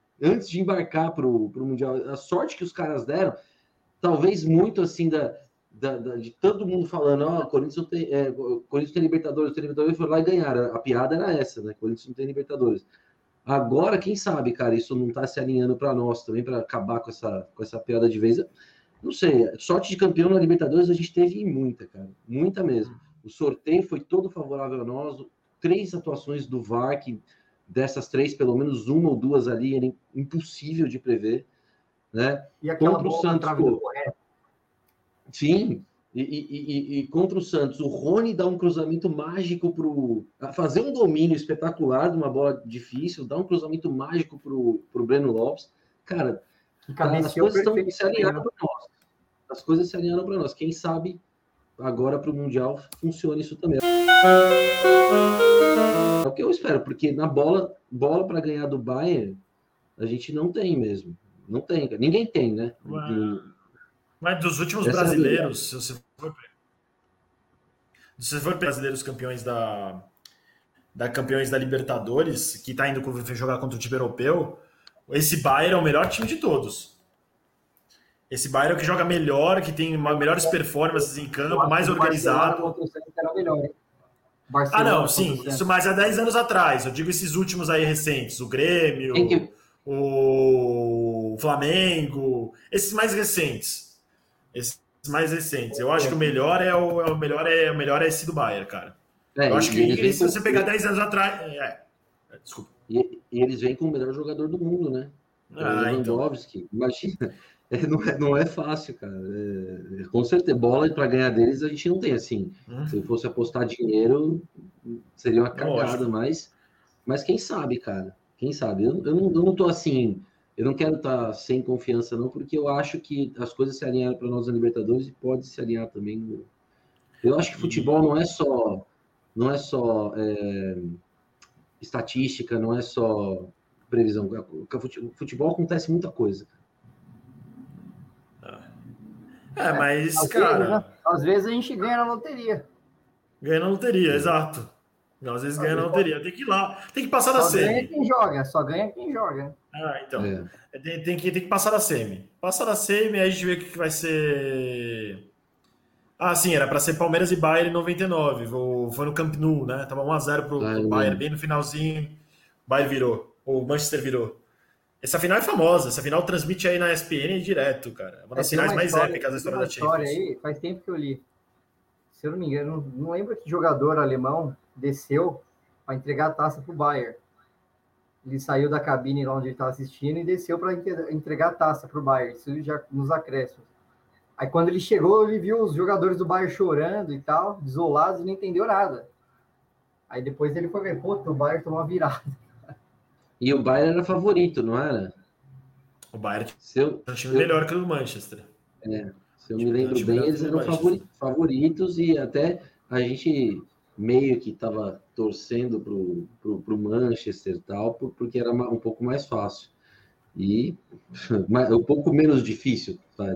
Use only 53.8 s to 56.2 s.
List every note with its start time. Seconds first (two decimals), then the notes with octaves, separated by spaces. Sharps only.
53.82 F4
54.08 F#5
54.24 F#3
54.51 C5
54.85 F#4
55.11 G#3
55.39 A#4
55.61 D#4
55.76 A3
55.94 E3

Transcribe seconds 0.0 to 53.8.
Antes de embarcar pro, pro Mundial. A sorte que os caras deram, talvez muito assim da, da, da, de todo mundo falando, ó, oh, Corinthians tem, é, Corinthians tem Libertadores, tem Libertadores, foi lá e ganharam. A piada era essa, né? Corinthians não tem Libertadores. Agora, quem sabe, cara, isso não tá se alinhando para nós também, para acabar com essa, com essa piada de vez. Não sei, sorte de campeão na Libertadores a gente teve muita, cara, muita mesmo. O sorteio foi todo favorável a nós, três atuações do VAR, que dessas três, pelo menos uma ou duas ali, era impossível de prever, né? E Contra o Santos, pô, Sim, e, e, e, contra o Santos, o Rony dá um cruzamento mágico para fazer um domínio espetacular de uma bola difícil, dá um cruzamento mágico para o Breno Lopes. Cara, as coisas estão se alinhando para nós. As coisas se alinhando para nós. Quem sabe agora para o Mundial funciona isso também.